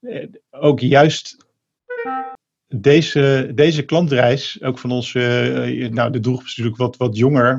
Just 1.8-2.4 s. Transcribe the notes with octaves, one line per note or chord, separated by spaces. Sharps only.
B4
A#4
C4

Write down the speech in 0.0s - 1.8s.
ook juist